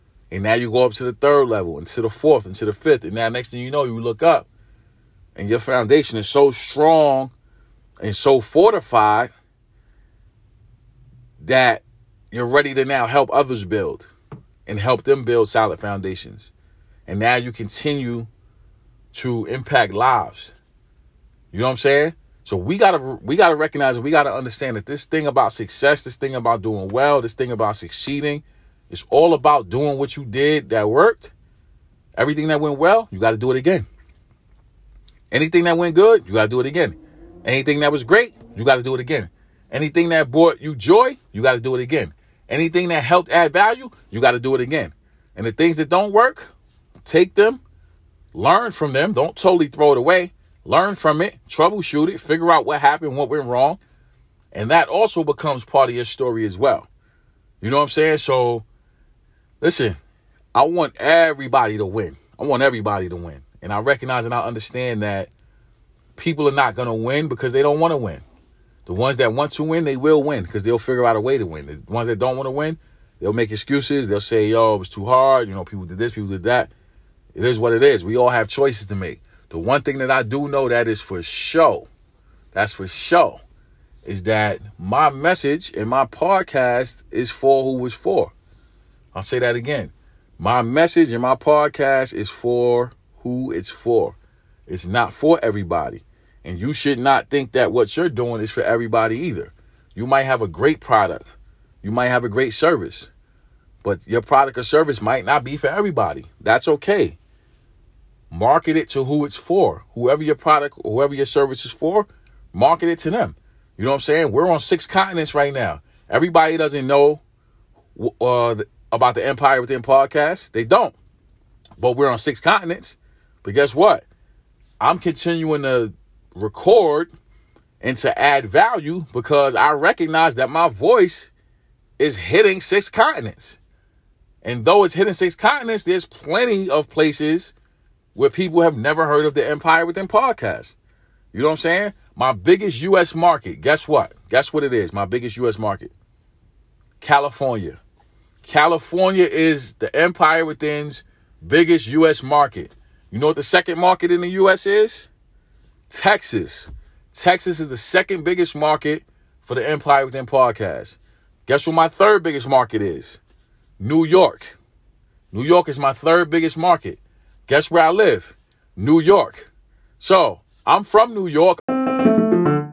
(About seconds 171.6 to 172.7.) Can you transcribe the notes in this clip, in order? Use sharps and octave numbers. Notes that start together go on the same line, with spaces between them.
C4
C4
C4
A3
A3
F3
D3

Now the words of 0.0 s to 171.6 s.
And now you go up to the third level, and to the fourth, and to the fifth. And now, next thing you know, you look up, and your foundation is so strong and so fortified that you're ready to now help others build and help them build solid foundations. And now you continue to impact lives. You know what I'm saying? So we gotta we gotta recognize and we gotta understand that this thing about success, this thing about doing well, this thing about succeeding, it's all about doing what you did that worked. Everything that went well, you gotta do it again. Anything that went good, you gotta do it again. Anything that was great, you gotta do it again. Anything that brought you joy, you gotta do it again. Anything that helped add value, you got to do it again. And the things that don't work, take them, learn from them. Don't totally throw it away. Learn from it, troubleshoot it, figure out what happened, what went wrong. And that also becomes part of your story as well. You know what I'm saying? So, listen, I want everybody to win. I want everybody to win. And I recognize and I understand that people are not going to win because they don't want to win. The ones that want to win, they will win because they'll figure out a way to win. The ones that don't want to win, they'll make excuses. They'll say, yo, it was too hard. You know, people did this, people did that. It is what it is. We all have choices to make. The one thing that I do know that is for sure, that's for sure, is that my message and my podcast is for who it's for. I'll say that again. My message and my podcast is for who it's for. It's not for everybody. And you should not think that what you're doing is for everybody either. You might have a great product, you might have a great service, but your product or service might not be for everybody. That's okay. Market it to who it's for. Whoever your product, whoever your service is for, market it to them. You know what I'm saying? We're on six continents right now. Everybody doesn't know uh, about the Empire Within podcast. They don't. But we're on six continents. But guess what? I'm continuing to record and to add value because I recognize that my voice is hitting six continents. And though it's hitting six continents, there's plenty of places where people have never heard of the Empire Within podcast. You know what I'm saying? My biggest US market, guess what? Guess what it is? My biggest US market California. California is the Empire Within's biggest US market. You know what the second market in the US is? Texas. Texas is the second biggest market for the Empire Within podcast. Guess what my third biggest market is? New York. New York is my third biggest market. Guess where I live? New York. So I'm from New York.